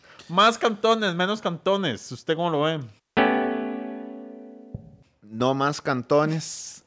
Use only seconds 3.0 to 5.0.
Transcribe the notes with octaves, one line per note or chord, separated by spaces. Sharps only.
A3 B3 C#4 G4